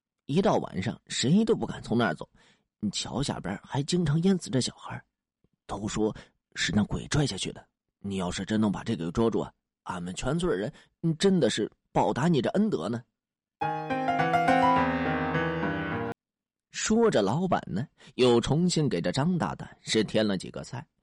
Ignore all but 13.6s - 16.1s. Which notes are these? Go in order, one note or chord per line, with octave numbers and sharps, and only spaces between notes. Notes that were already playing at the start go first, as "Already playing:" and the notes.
D#3 G#5
C4 G5
F5
E3 F#5
F5
C4 F#5
B5
E2
D#3
E3
G2
A#2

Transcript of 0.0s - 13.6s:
一到晚上谁都不敢从那儿走，桥下边还经常淹死这小孩，都说是那鬼拽下去的。你要是真能把这个捉住，俺们全村人真的是报答你这恩德呢。